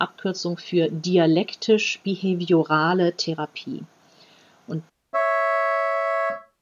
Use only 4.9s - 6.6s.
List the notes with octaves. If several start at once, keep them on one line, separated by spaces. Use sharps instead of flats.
C#5 E5